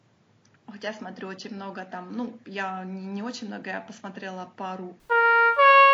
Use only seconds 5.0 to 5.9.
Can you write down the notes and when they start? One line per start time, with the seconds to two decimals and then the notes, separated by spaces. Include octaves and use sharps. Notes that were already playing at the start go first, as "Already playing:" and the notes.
5.11 A#4
5.58 C#5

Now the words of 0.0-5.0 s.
хоть я смотрю очень много там, ну, я не, не очень много, я посмотрела пару